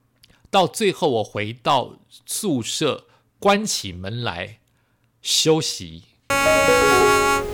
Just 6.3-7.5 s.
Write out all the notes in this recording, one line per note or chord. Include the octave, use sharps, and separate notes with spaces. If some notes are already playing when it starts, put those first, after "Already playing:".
Already playing: C#4 C#5
D#5
C#5
B4
G#4
F#4
G#4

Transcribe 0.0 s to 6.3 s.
到最后我回到宿舍关起门来休息，